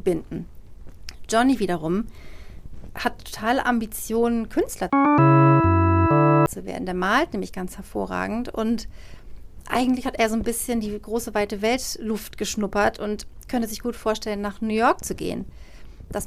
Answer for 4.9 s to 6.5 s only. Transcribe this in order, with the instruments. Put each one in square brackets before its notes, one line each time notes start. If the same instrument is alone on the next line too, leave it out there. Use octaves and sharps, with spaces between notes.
[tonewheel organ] C#4
D4
C#3 E4
F#2
D3